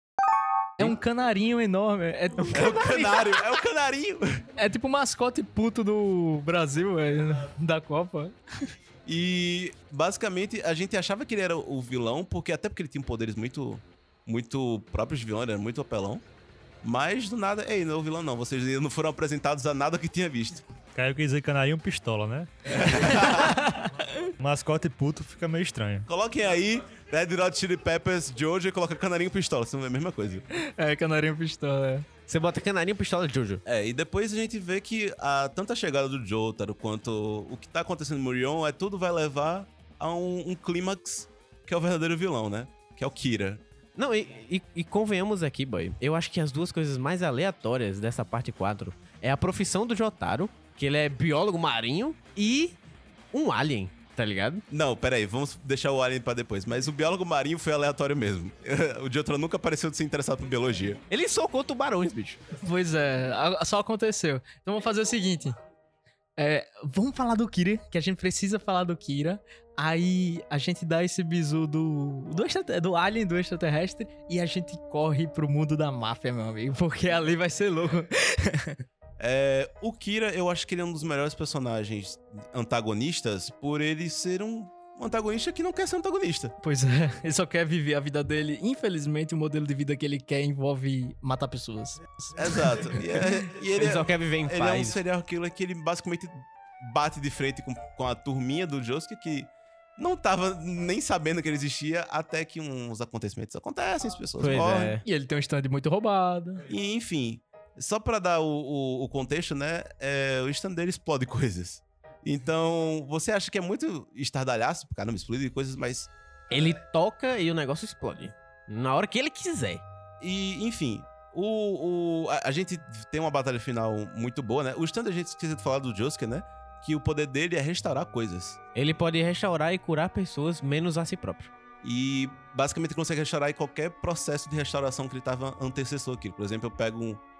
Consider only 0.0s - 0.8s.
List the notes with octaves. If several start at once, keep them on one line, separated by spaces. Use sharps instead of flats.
G5 A5 C#6 D#6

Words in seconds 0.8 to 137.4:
É um canarinho enorme. É, É o canário, é o canarinho. é tipo o mascote puto do Brasil, velho, da Copa. E basicamente a gente achava que ele era o vilão, porque até porque ele tinha poderes muito muito próprios de vilão, ele era muito apelão. Mas do nada, ei, não é o vilão não, vocês não foram apresentados a nada que tinha visto. Caio quis dizer canarinho pistola, né? Mascote puto fica meio estranho. Coloquem aí Red Hot Chili Peppers Jojo e coloca canarinho pistola, são a mesma coisa. É, canarinho pistola, é. Você bota canarinho pistola de Jojo. É, e depois a gente vê que a, tanto a chegada do Jotaro quanto o que tá acontecendo no Murion é tudo vai levar a um, um clímax que é o verdadeiro vilão, né? Que é o Kira. Não, e, e- e convenhamos aqui, boy. Eu acho que as duas coisas mais aleatórias dessa parte 4 é a profissão do Jotaro, que ele é biólogo marinho, e um alien, tá ligado? Não, peraí, vamos deixar o Alien pra depois. Mas o biólogo marinho foi aleatório mesmo. o Jotaro nunca pareceu de se interessar por biologia. Ele socou tubarões, bicho. Pois é, a- só aconteceu. Então vamos fazer o seguinte. É, vamos falar do Kira, que a gente precisa falar do Kira. Aí a gente dá esse bizu do, do, do alien, do extraterrestre, e a gente corre pro mundo da máfia, meu amigo, porque ali vai ser louco. É, o Kira, eu acho que ele é um dos melhores personagens antagonistas por ele ser um antagonista que não quer ser antagonista. Pois é, ele só quer viver a vida dele. Infelizmente, o modelo de vida que ele quer envolve matar pessoas. Exato. E, é- e ele, Ele é, só quer viver em ele é um paz. serial killer que ele basicamente bate de frente com, com a turminha do Josuke que não tava nem sabendo que ele existia até que uns acontecimentos acontecem, as pessoas Pois morrem. é. E ele tem um stand muito roubado. E, enfim, só pra dar o, o- o contexto, né? é, o stand dele explode coisas. Então, você acha que é muito estardalhaço? Caramba, explode coisas, mas. Ele toca e o negócio explode. Na hora que ele quiser. E, enfim, o, o- a, a gente tem uma batalha final muito boa, né? O stand a gente esqueceu de falar do Josuke, né? Que o poder dele é restaurar coisas. Ele pode restaurar e curar pessoas, menos a si próprio. E basicamente consegue restaurar em qualquer processo de restauração que ele tava antecessor aqui. Por exemplo, eu pego um,